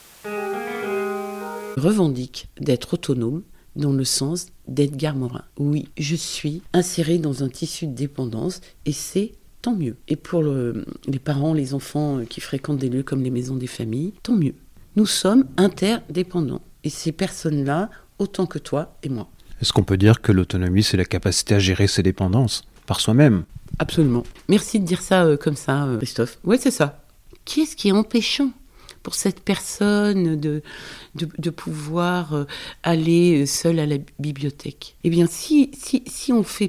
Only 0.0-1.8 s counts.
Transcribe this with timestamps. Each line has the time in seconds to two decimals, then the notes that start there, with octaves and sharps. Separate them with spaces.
0.24 G#3 G#4
0.37 G4
0.51 A#3 G#4
0.67 B3
0.75 A#3
0.83 G#3 G4
1.41 A#4
1.55 G#4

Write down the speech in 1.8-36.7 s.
revendique d'être autonome dans le sens d'Edgar Morin. Oui, je suis inséré dans un tissu de dépendance et c'est tant mieux. Et pour les parents, les enfants qui fréquentent des lieux comme les maisons des familles, tant mieux. Nous sommes interdépendants et ces personnes-là, autant que toi et moi. Est-ce qu'on peut dire que l'autonomie, c'est la capacité à gérer ses dépendances par soi-même Absolument. Merci de dire ça euh, comme ça, euh, Christophe. Oui, c'est ça. Qu'est-ce qui est empêchant pour cette personne de, de, pouvoir euh, aller seule à la bibliothèque? Eh bien, si, si, si on fait